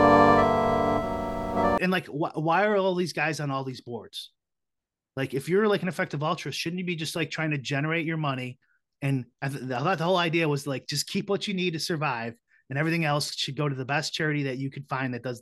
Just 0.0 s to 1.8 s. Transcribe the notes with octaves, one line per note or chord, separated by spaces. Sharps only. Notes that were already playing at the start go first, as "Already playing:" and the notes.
Already playing: G2 D3 A#3 D5
E5
G2 F#3 A#3
E5
D5